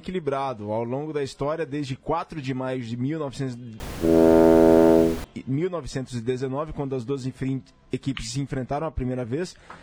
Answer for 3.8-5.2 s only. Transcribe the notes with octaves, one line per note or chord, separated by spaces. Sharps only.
E2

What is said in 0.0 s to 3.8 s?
equilibrado. Ao longo da história, desde 4 de maio de 1900